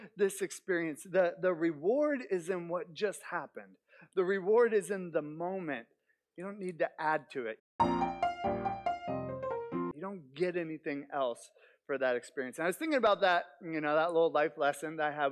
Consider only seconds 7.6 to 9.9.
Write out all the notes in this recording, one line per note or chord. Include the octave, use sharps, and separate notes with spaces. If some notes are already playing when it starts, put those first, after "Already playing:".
A#1 A#2 F3 C4 A#5
G5
F5
A#1 A#2 G3 G5
G5
F5
F2 C3 G3 C4 D#5
C5
C5
A#4
F3 C4